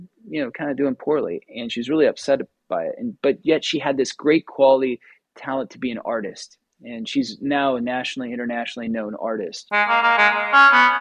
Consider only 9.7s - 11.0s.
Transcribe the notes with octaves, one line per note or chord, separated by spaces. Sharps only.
G#3
A#3
A#3
G#3
C#4
B3